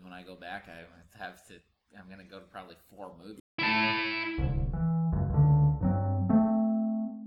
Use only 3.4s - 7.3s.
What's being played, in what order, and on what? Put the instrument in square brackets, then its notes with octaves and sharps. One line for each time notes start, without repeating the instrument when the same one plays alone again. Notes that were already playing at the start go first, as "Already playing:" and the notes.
[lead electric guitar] E4 A5
[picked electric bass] D1 C2
E3
C#2 F#2
C#2 D3
G2 F#3 C4
A3 C4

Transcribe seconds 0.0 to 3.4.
When I go back, I have to. I'm gonna go to probably four movies.